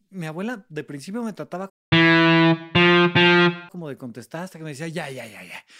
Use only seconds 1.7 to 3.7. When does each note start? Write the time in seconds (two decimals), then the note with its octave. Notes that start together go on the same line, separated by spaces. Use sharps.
1.93 E3
2.75 F3
3.16 F3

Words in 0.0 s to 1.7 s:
mi abuela de principio me trataba